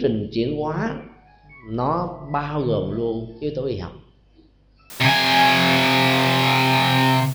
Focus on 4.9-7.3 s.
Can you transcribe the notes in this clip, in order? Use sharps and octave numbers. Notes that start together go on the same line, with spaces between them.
C3 G#5